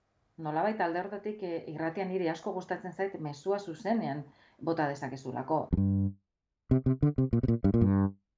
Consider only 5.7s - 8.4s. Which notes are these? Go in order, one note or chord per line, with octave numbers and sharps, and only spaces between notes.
F2
G2
C3
C3
D3
C3
A#2
C3
A#2
G2
A#2
G2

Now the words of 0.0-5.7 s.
nolabait alde hortatik e, irratian niri asko gustatzen zait mesua zuzenean bota dezakezulako.